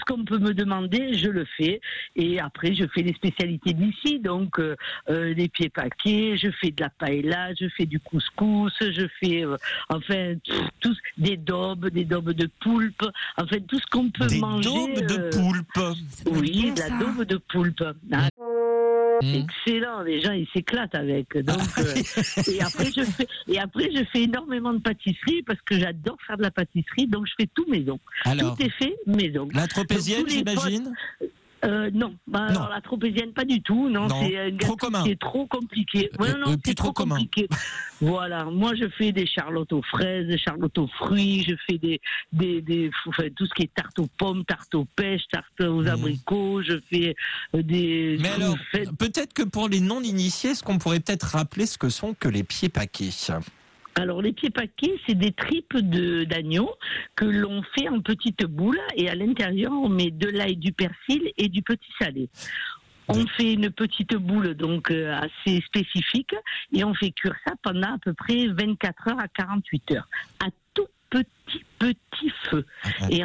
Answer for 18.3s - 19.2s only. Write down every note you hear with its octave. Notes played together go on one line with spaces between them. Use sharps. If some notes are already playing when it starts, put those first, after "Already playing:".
A#3